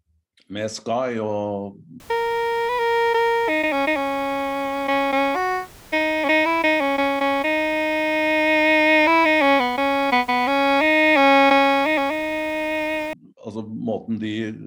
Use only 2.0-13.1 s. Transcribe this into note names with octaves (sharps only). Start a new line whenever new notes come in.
A#4
B4
A#4
A#4
D#4
D#4
C#4
D#4
C#4
C#4
C#4
F#4
D#4
C#4
D#4
E4
D#4
C#4
C#4
C#4
D#4
E4
D#4
C#4
B3
C#4
B3
B3
C#4
D#4
C#4
C#4
D#4
C#4
D#4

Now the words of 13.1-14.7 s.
altså, måten de